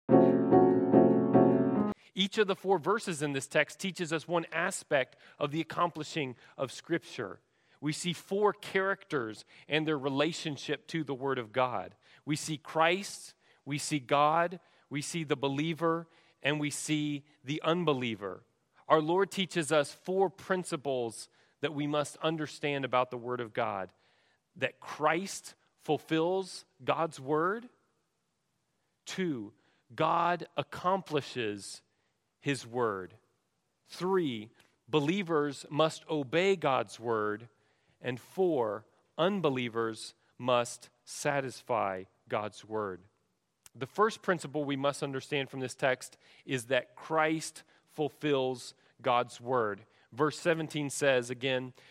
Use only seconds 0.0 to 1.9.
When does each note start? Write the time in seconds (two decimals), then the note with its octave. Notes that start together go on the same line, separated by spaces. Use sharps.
0.09 C3 F3 A3 C#4 F#4
0.50 C3 F3 A3 C#4 F#4
0.92 C3 F3 A3 C#4 F#4
1.33 C3 F3 A3 C#4 F#4
1.75 G#3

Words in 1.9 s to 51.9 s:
Each of the four verses in this text teaches us one aspect of the accomplishing of Scripture. We see four characters and their relationship to the Word of God. We see Christ, we see God, we see the believer, and we see the unbeliever. Our Lord teaches us four principles that we must understand about the Word of God that Christ fulfills God's Word, two, God accomplishes his word. Three, believers must obey God's word. And four, unbelievers must satisfy God's word. The first principle we must understand from this text is that Christ fulfills God's word. Verse 17 says again,